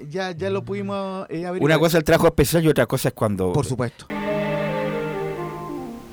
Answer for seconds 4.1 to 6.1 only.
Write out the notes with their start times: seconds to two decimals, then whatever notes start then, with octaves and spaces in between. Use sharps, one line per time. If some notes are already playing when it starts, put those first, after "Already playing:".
Already playing: D#3 G#3 D4
4.25 D#5
4.47 D5
4.69 C5
4.91 A#4
5.13 G4
5.36 F4
5.52 F4
5.69 D4
5.77 C4
5.86 A#3